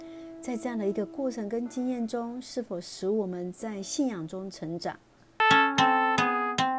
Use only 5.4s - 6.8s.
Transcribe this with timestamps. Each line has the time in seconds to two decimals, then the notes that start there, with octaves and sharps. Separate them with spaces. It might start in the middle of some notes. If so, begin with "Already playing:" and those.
Already playing: A4
5.51 C#4
5.78 C4 A4
6.17 B3 G#4
6.58 C4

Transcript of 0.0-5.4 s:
在这样的一个过程跟经验中，是否使我们在信仰中成长？